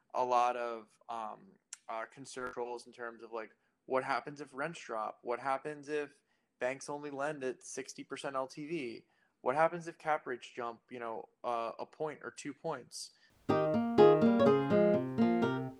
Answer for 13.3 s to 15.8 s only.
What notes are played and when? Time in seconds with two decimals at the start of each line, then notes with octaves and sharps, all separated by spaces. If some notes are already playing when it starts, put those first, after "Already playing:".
13.49 D#3 D#4 G4
13.74 A#3
13.98 D#3 F4 G#4
14.21 G3 A#3
14.39 C#5
14.45 C#3 G#4 C5
14.70 F3 G#3
14.94 C3
15.18 F3 A#3
15.42 C3 G4 A#4